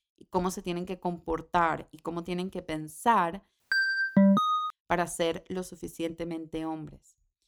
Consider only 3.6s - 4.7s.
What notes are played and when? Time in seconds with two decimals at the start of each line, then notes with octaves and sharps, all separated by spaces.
3.72 G6
4.17 G3
4.37 D#6